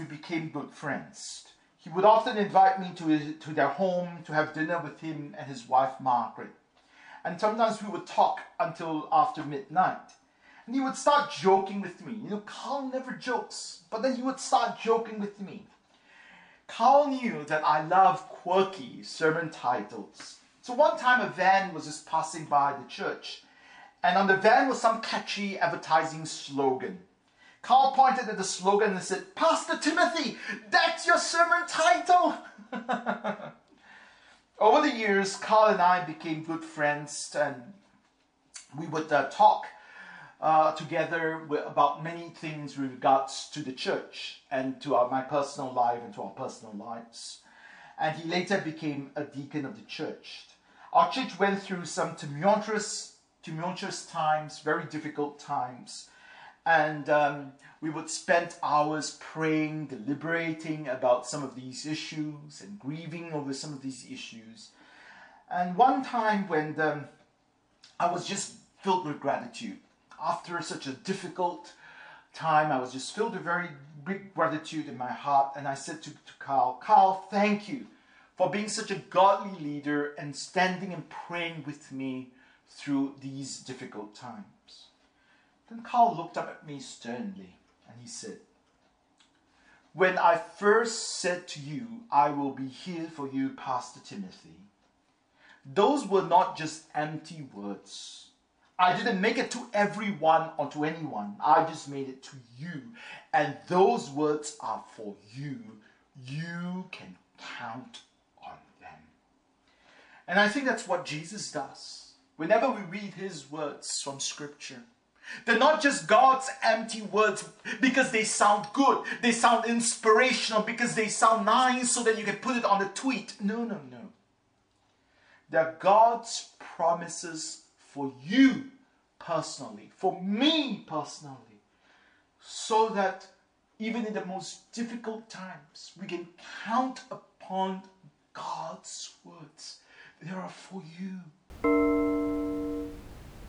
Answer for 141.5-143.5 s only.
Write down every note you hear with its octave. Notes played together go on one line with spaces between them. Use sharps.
D4 A#4 E5 C6 E6 C7